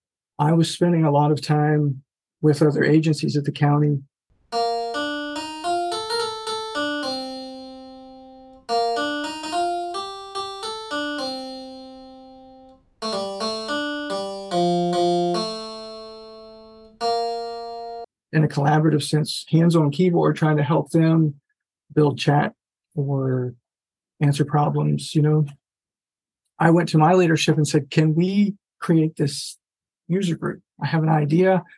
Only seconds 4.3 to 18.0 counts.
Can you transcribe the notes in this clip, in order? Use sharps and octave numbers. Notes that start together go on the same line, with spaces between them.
A#3
D4
D#4
F4
A4
A#4
A4
A4
D4
C4
A#3
D4
D#4
D#4
F4
G4
G4
A4
D4
C4
A3
G3
A3
D4
G3
F3
F3
A3
A#3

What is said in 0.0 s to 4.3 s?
I was spending a lot of time with other agencies at the county